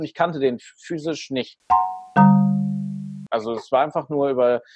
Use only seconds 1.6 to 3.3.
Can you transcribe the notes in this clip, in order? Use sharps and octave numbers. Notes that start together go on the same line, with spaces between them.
F#5 G#5 A#5 C6
D3 G3 A#5 D#6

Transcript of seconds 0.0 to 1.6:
Und ich kannte den physisch nicht.